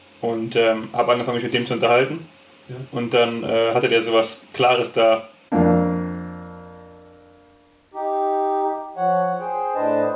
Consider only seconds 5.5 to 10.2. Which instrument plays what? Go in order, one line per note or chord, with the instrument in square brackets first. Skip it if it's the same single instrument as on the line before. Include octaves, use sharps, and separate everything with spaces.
[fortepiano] F2 F3 A#3 D4
[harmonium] D#4 G4
F3 C#5 F#5
G#4 C5 G5
A2 D4 B4 C5 D#5 A5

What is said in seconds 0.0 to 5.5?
und ähm, habe angefangen, mich mit dem zu unterhalten. Ja. Und dann äh, hatte der sowas Klares da